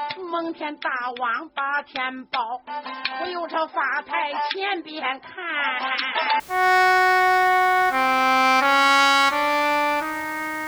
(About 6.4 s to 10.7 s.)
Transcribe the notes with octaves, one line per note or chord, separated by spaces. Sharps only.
F#4
C4
C#4
D4
D#4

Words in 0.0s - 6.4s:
蒙天大王把天保，不由朝发台前边看，